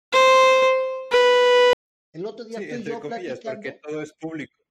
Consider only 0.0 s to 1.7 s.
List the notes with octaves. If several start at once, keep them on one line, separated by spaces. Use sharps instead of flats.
C5
B4